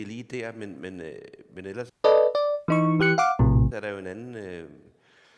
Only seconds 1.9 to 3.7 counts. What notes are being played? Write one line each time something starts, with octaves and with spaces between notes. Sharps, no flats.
A4 B4 D5 D#5
D5
E3 D#4 C#6
E3 G4 F#6 C#7
F5 F#5 D6
A#1 A2 C3